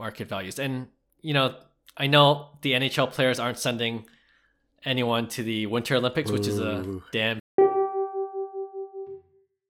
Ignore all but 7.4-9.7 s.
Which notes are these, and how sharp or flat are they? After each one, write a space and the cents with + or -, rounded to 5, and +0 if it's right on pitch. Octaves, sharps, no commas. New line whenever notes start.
G4 -20